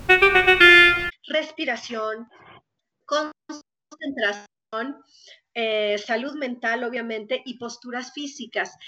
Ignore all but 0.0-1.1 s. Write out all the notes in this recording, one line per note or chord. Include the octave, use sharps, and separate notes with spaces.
F#4
G4
F#4
F#4
F4